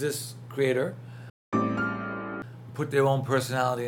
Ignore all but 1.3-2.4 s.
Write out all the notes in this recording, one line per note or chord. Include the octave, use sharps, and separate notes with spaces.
A1 A2 G3 C4 D6
F6